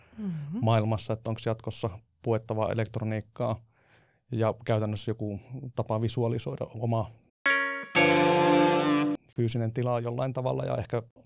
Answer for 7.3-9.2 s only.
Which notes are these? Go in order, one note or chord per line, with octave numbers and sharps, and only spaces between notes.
C#4 A#4
G2 D3 F3 C#5